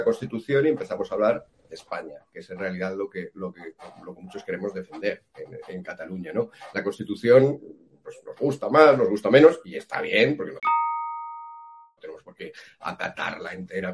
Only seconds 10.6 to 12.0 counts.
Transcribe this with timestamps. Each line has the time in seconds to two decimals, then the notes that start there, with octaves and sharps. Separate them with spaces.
10.63 A#5 D#6 C#7